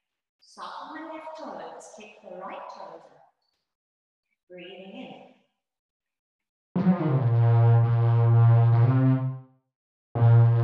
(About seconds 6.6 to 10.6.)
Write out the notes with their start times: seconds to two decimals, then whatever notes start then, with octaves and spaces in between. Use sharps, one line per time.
6.76 F3
6.84 F#3
6.91 F3
7.00 D#3
7.08 C3
7.17 A#2
7.83 A#2
8.72 A#2
8.83 C3
10.15 A#2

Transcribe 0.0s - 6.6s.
Soften the left toes, kick the right toes out. Breathing in.